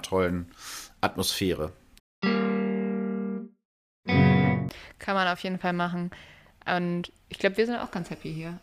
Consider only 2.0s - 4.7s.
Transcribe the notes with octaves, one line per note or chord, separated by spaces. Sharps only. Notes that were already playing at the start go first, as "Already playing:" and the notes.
G3 A#3
F#2 A#2 C#3 B3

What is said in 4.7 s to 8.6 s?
Kann man auf jeden Fall machen. Und ich glaube, wir sind auch ganz happy hier.